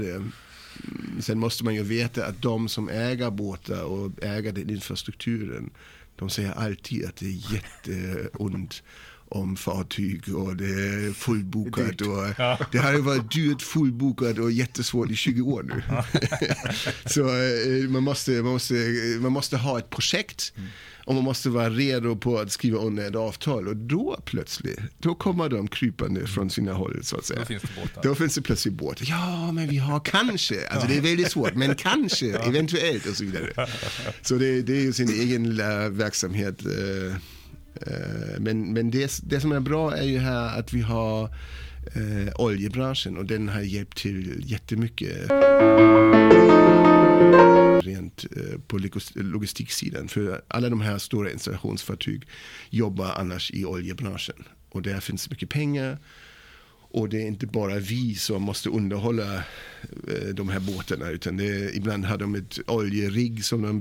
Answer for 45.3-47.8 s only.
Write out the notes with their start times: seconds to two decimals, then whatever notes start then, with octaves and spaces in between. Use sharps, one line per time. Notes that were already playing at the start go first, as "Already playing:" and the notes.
Already playing: C#4
45.41 C#4
45.59 A2
45.78 A2
45.95 A2
46.13 A3
46.31 F3 A4
46.49 D#4
46.67 F3
46.84 D#4
47.02 F3
47.20 F3
47.33 C5
47.38 C#4 A#4
47.56 C#4